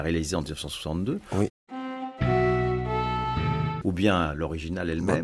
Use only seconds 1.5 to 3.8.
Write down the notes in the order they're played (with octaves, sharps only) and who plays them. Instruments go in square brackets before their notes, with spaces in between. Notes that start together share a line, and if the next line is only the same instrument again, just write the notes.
[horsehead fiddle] C4
[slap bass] B1 B2 [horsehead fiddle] F#4 E5
[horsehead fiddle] A4
[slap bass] D#2 A2 C3